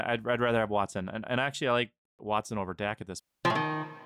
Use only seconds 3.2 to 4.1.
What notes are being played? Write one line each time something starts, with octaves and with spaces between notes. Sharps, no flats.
F3
A2
D#3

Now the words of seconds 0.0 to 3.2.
I'd I'd rather have Watson, and and actually I like Watson over Dak at this